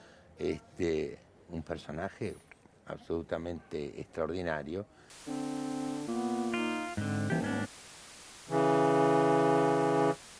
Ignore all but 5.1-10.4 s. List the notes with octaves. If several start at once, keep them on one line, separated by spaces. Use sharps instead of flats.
D3 C4
A#2 B3
D#4 F4
G#2 D3 C4
D#1 E3 G4
G#2 B3 C#4 D4
C#3 E3